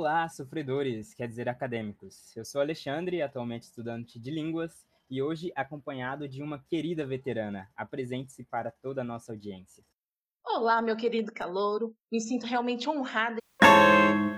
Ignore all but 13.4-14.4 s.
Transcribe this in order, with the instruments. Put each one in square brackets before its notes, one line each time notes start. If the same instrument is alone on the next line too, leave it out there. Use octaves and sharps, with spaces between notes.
[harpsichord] E2 A4 C#5 [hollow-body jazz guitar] G#2 A5 [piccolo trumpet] C5 [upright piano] C#6 G#6